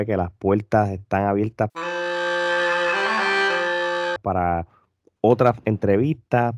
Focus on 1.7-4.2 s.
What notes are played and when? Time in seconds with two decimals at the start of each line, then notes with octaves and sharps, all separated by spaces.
1.76 E3
1.82 F3
2.93 G3
3.07 A3
3.19 G3
3.49 F3